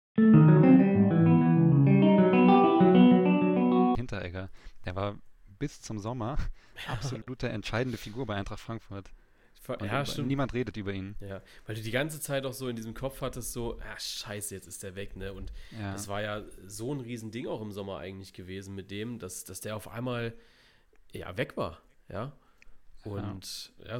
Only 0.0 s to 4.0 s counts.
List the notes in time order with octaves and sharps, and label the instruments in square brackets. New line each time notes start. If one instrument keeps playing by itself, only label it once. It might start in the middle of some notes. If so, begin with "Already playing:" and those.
[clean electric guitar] A3
D#3
F#3
C4
G3
G#2
E3
B3
E3
C#2
C#3
G3
D#4
F#3
B3
G4
E4
F#3
B3
F#3
D4
F#3
B3
F#4